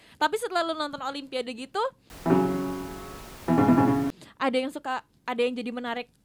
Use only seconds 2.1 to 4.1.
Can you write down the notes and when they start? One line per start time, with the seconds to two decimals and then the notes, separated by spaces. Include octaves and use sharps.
2.26 E3
2.30 C#3 F#3
3.48 B2 E3
3.58 G#2 C#3
3.68 B2 E3
3.77 G#2 C#3
3.87 C#3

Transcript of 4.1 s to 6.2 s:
ada yang suka ada yang jadi menarik